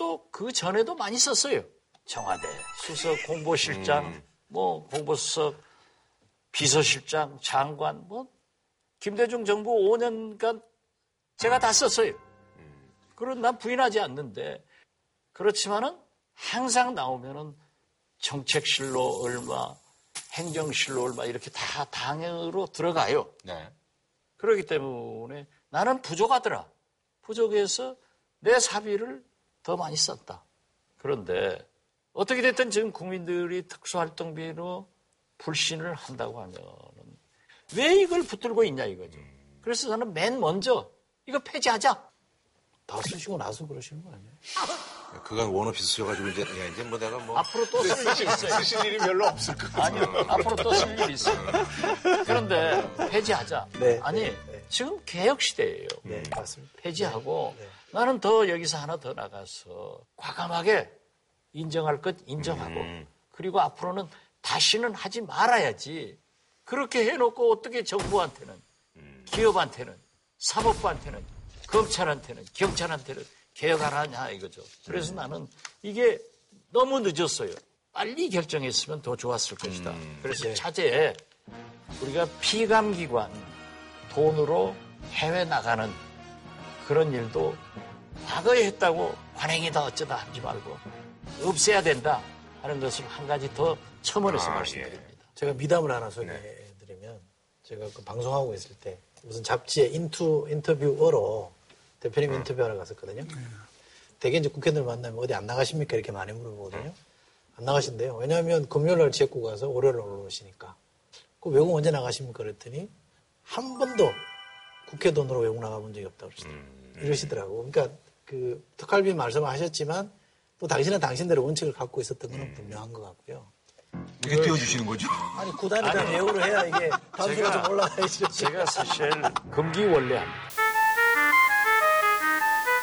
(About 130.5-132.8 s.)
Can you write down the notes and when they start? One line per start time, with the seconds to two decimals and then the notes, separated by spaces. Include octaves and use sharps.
130.57 A4
130.74 A5
130.96 A#4
131.15 D4
131.32 C6
131.49 G#5
131.65 A4
131.81 D#5
132.02 G#4
132.21 D#4
132.40 A5
132.66 B4